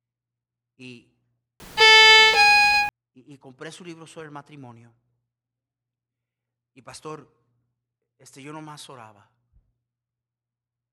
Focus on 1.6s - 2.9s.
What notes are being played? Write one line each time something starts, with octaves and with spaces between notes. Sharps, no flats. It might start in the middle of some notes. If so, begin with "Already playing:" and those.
A4
G#5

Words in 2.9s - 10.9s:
compré su libro sobre el matrimonio. Y pastor, este, yo nomás oraba.